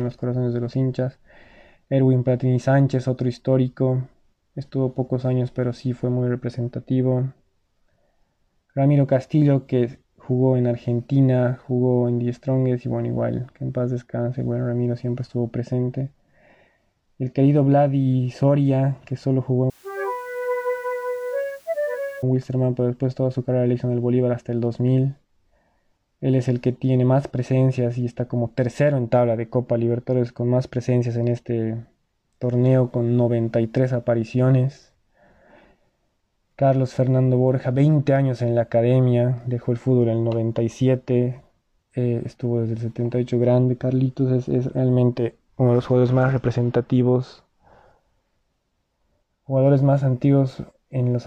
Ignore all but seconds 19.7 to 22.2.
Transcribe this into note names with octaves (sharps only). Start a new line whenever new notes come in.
G4
C#5
B4
C#5
E5
D5
B4
C#5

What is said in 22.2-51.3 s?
en Wilstermann, pero después toda su carrera la hizo en el Bolívar hasta el 2000. Él es el que tiene más presencias y está como tercero en tabla de Copa Libertadores con más presencias en este torneo con 93 apariciones. Carlos Fernando Borja, 20 años en la academia, dejó el fútbol en el 97, eh, estuvo desde el 78 grande. Carlitos es, realmente uno de los jugadores más representativos, jugadores más antiguos en los